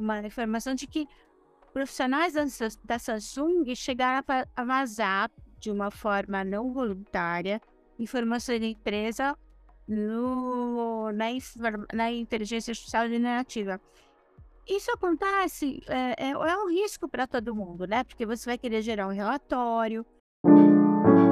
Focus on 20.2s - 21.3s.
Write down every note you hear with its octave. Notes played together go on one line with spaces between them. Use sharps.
D3 F3 G#3 D4
A2 F#3 C#4